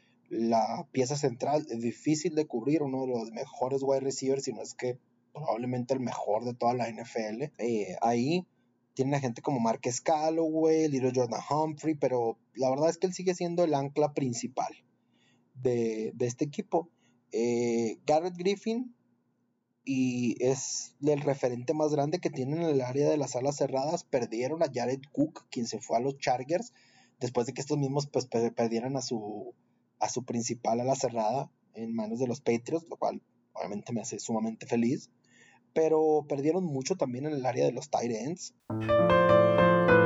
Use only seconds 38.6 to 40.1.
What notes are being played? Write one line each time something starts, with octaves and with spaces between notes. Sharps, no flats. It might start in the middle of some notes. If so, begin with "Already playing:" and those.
A2
D5
F3
C5
A2 D5
F3 C5
A2 B4